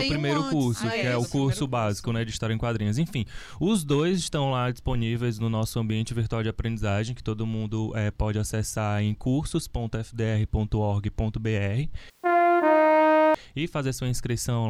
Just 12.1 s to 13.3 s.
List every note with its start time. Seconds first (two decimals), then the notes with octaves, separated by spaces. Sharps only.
12.24 F4
12.62 D#4